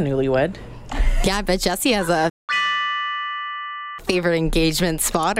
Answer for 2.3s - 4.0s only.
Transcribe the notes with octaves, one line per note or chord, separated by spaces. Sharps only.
D6 F#6 A6 B6 D#7 F#7